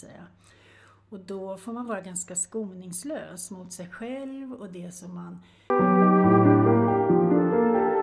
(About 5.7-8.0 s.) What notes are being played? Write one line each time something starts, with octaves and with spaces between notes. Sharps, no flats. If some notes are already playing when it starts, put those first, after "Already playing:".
Already playing: B3 G4
F#3
D#4
A2
D4
A#3
G4
F3
D4 A4
A#3
G4